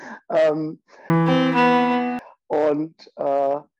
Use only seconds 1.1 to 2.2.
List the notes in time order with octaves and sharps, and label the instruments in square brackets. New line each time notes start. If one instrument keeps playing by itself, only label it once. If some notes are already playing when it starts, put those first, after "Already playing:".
Already playing: [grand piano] E3
[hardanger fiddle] C4
B3